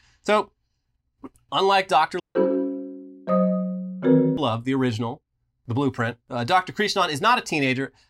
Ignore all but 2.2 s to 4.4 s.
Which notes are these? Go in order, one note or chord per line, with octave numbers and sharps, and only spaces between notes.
G3 C#4 E4 F#4 A4 C5
F#3 C5 D#5 D#6
D#3 E3 C4 F#4 A#4 B4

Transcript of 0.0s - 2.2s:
So, unlike Dr.